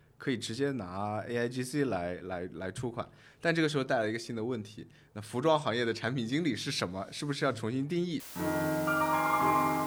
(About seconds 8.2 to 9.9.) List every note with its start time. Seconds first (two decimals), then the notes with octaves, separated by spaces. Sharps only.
8.36 F2 D#3
8.87 D6 F6
9.00 A#5 D6
9.13 G#5 C6
9.26 C6
9.33 D6
9.39 F2 C3 D#3 G#5 C6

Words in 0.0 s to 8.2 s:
可以直接拿 AIGC 来来来出款，但这个时候带来一个新的问题，那服装行业的产品经理是什么？是不是要重新定义？